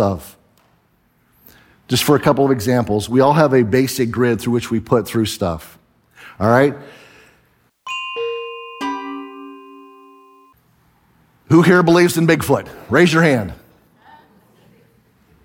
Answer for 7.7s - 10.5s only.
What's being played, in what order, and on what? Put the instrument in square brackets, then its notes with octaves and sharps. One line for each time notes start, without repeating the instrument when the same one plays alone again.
[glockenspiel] C6 D#7 F7
[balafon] A#4
[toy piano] C#4 [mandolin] G4 B5 D6